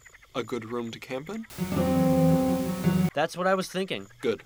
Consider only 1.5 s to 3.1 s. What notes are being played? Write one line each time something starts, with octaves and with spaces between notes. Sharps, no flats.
F#3
D4
F#3 C4
E2
E2
F#3
F#3
F#3
E2 F#3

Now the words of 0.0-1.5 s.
A good room to camp in?